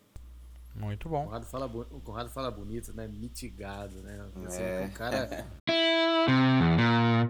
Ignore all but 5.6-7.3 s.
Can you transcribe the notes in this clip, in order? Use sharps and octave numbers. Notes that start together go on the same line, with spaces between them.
E4
C3
E2
A#2